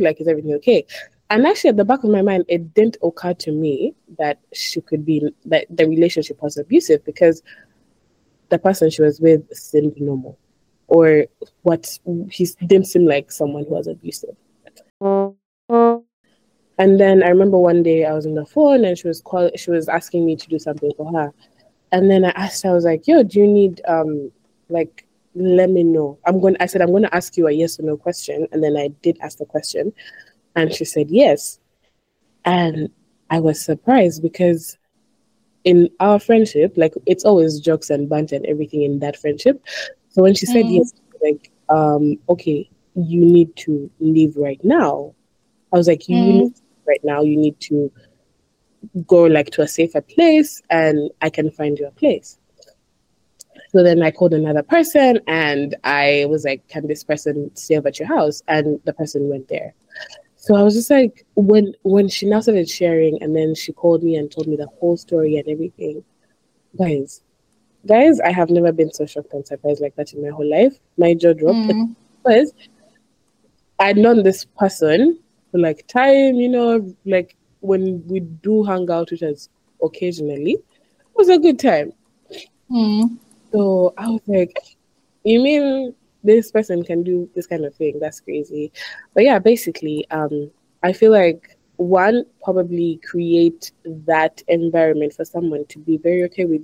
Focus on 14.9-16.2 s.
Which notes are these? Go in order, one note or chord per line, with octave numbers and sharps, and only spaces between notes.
G3
A#3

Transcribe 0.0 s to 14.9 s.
Like is everything okay?" And actually, at the back of my mind, it didn't occur to me that she could be that the relationship was abusive because the person she was with seemed normal, or what he didn't seem like someone who was abusive.